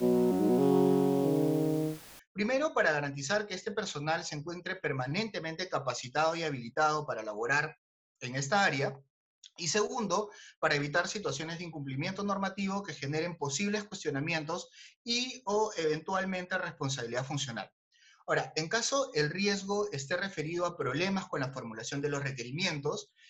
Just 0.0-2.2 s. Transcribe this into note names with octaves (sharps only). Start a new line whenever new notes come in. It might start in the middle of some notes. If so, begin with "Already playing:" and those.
Already playing: B2 F#3
F#2
G#2
B2
C#3
D#3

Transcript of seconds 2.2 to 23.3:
Primero, para garantizar que este personal se encuentre permanentemente capacitado y habilitado para laborar en esta área. Y segundo, para evitar situaciones de incumplimiento normativo que generen posibles cuestionamientos y o eventualmente responsabilidad funcional. Ahora, en caso el riesgo esté referido a problemas con la formulación de los requerimientos,